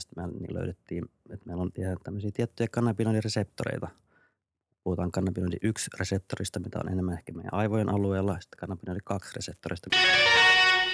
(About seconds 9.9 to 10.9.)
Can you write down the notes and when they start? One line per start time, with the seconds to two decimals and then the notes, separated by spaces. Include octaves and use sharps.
9.93 F#4
10.04 C#5
10.15 D5
10.26 A#4
10.37 F#4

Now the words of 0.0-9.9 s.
Sitten me niin löydettiin, että meillä on tämmöisiä tiettyjä kannabinoidireseptoreita. Puhutaan kannabinoidi 1 reseptorista, mitä on enemmän ehkä meidän aivojen alueella, sitten kannabinoidi 2 reseptorista,